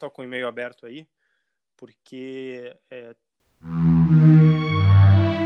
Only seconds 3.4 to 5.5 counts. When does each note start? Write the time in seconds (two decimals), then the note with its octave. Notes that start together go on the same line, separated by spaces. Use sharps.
3.60 E2
4.00 D#3
4.36 C#6
4.67 G2
5.00 E4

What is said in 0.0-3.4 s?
se tá com o e-mail aberto aí, porque, é,